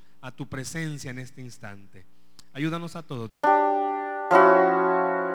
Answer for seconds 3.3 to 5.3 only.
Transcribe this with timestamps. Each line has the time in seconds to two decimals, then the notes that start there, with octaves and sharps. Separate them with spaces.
3.43 D4 G4
4.31 F3 C#4 E4 F#4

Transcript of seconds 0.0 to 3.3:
a tu presencia en este instante. Ayúdanos a todos,